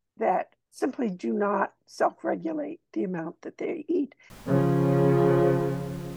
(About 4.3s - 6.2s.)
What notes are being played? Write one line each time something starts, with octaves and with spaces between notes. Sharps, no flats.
C#3 F3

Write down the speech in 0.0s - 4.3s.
that simply do not self regulate the amount that they eat.